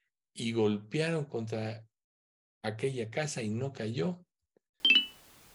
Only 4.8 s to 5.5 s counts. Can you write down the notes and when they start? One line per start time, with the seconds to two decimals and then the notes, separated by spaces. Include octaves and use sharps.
4.85 G7
4.90 E7
4.95 F#7